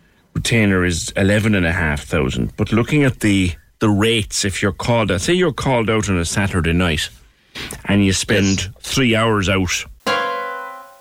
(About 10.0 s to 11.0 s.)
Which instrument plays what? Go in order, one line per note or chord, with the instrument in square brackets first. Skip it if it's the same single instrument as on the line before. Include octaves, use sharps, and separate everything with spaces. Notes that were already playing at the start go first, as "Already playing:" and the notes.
[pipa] C4 [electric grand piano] B4 [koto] C#5 F5 G5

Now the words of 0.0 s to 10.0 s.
retainer is eleven and a half thousand. But looking at the the rates, if you're called out, say you're called out on a Saturday night, and you spend three hours out